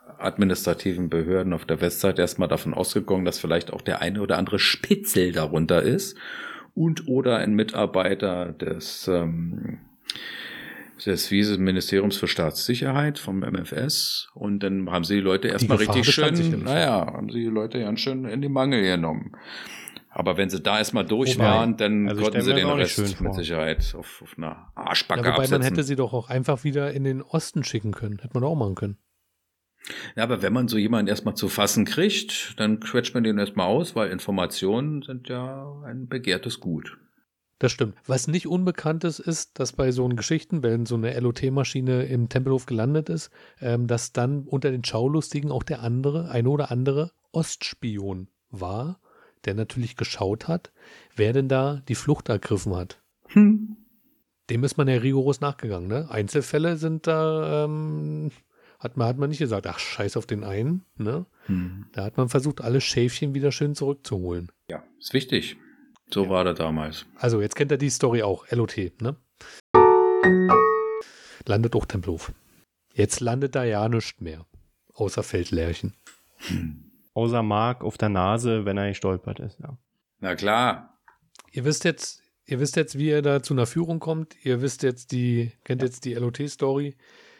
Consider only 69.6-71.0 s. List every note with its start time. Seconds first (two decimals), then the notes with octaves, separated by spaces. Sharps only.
69.74 F#4 A4 A5 A#5 D6
70.23 F#3 A#6
70.49 A4 C#6 D#6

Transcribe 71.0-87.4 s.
Landet auch Tempelhof. Jetzt landet da ja nichts mehr. Außer Feldlärchen. Außer Mark auf der Nase, wenn er gestolpert ist. Ja. Na klar. Ihr wisst jetzt, ihr wisst jetzt, wie ihr da zu einer Führung kommt. Ihr wisst jetzt die, kennt jetzt die LOT-Story.